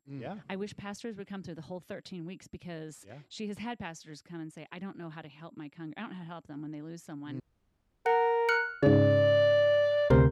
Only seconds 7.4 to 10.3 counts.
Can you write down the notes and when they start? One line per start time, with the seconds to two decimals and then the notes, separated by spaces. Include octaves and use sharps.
8.06 A#4 F#5
8.49 F6 F#6 C#7
8.83 G#2 C#3 D5
10.10 D2 C3 A#4 C5